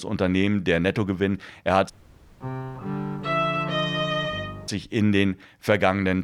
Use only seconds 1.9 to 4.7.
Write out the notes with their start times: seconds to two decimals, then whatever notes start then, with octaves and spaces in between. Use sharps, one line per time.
2.42 C3
2.81 D3 G3
3.22 D3 F3 E5
3.68 D#5
4.30 G1